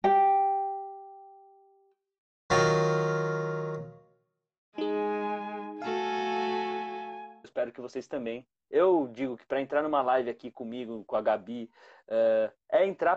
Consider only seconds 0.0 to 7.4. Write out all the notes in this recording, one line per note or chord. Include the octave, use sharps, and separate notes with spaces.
G4 G5
D#3 F#3 F4
G#3 D#4 G#4 G#5
A3 F#4 A4 F5 G#5